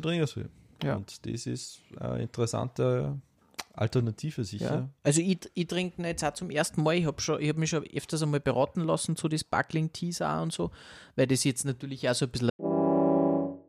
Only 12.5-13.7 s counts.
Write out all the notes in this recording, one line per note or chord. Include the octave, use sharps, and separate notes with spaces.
F#2 E3 G3 C#4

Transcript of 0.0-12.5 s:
trinken soll. Ja. Und das ist eine interessante Alternative sicher. Ja. Also ich, ich trinke jetzt auch zum ersten Mal. Ich habe habe mich schon öfters einmal beraten lassen zu den Sparkling Teas auch und so, weil das jetzt natürlich auch so ein bisschen